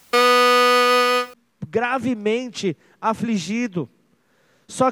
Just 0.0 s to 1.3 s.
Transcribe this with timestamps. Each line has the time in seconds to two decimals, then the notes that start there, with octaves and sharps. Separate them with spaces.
0.14 B3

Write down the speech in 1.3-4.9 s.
gravemente afligido. Só